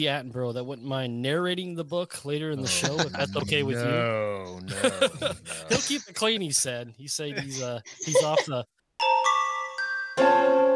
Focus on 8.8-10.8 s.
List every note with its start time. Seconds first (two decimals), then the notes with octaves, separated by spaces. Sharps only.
9.00 C5 A5 A#5
9.24 C#6 D6 B6
9.78 G6
10.17 C4 C#4 F4 C#5 A5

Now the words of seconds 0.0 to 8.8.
Attenborough that wouldn't mind narrating the book later in the show, if that's okay with you. no, no, no. He'll keep it clean. He said. He said he's uh he's off the